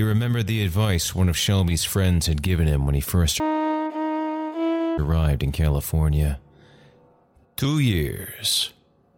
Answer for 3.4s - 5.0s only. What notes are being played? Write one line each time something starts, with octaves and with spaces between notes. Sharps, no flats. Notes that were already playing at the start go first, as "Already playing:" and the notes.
Already playing: D#4
D#4
E4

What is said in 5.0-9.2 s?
arrived in California. Two years,